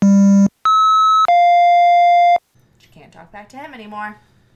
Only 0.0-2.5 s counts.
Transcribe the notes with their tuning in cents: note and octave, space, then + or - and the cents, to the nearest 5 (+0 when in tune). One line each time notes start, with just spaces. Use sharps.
G3 +20
E6 -35
F5 +0